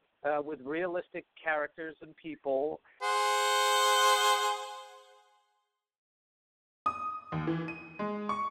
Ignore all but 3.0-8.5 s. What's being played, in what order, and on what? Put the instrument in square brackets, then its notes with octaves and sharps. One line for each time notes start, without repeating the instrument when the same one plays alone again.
[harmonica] G#4 C5 F#5
[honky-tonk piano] D#6
D#2
E3
D#7
G#3
C#6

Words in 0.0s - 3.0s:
uh, with realistic characters and people.